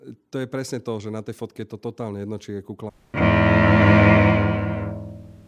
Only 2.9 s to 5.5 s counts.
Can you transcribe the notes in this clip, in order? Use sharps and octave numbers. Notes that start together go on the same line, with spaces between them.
E2 G#2